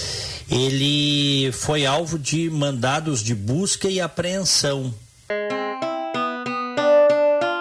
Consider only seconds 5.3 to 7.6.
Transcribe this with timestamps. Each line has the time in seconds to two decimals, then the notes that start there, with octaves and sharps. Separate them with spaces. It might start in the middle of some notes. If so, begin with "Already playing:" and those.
Already playing: G#3
5.50 C4
5.82 E4
6.14 B3
6.46 B3
6.77 D4
7.10 D4
7.41 F4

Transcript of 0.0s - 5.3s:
Ele foi alvo de mandados de busca e apreensão